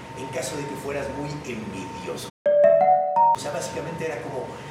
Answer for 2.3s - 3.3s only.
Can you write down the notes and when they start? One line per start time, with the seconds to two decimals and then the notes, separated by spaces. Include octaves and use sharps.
2.46 D5
2.64 E5
2.81 F#5
3.16 A#5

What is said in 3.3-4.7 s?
O sea, básicamente era como